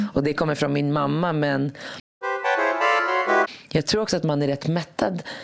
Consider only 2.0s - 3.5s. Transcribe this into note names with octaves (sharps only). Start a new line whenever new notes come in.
G4 B4 C5
B4 C#5 F#5 G5 A5
E4 F4 G#4 C5 C#5
F4 A4 D5 F5 A5 B5
F#4 C#5 B5 C6
G#3 E4 F#4 G4 B4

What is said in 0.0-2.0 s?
Och det kommer från min mamma. Men